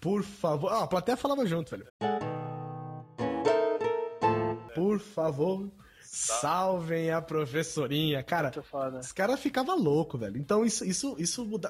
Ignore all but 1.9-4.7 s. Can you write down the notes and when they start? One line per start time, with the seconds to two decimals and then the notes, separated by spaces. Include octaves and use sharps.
2.01 G#3 A4 D5 F#5
2.21 B2 D#3 D#4
3.18 E2 E3 A#3 B3 C#4
3.45 D#4 A4 A#4 C5 C#5 E5
3.81 A4 A#4
4.21 D#2 A2 F3 A4 C5 A5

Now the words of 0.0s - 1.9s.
Por favor. Ah, a plateia falava junto, velho.